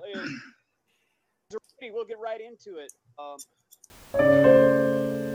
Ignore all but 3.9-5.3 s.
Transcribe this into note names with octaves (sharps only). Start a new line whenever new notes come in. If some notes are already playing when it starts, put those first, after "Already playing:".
C#5
C#3 D5
A3 C5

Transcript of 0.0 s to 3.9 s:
a, we'll get right into it. Um,